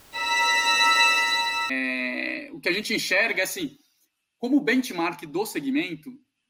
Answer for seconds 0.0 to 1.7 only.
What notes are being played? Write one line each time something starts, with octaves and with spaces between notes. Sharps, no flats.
A#5 E6 B6